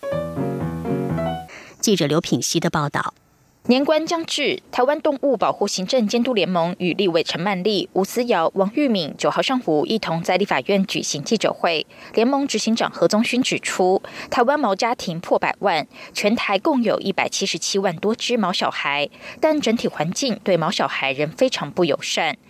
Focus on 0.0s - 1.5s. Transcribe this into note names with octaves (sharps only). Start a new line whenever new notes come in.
C#5
E2 D5
C#3 F#3 A#3
E2
C#3 F#3 A#3
E2
E5
F#5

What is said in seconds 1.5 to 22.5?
记者刘品熙的报道。年关将至，台湾动物保护行政监督联盟与立委陈曼丽、吴思瑶、王玉敏九号上午一同在立法院举行记者会。联盟执行长何宗勋指出，台湾毛家庭破百万，全台共有一百七十七万多只毛小孩，但整体环境对毛小孩仍非常不友善。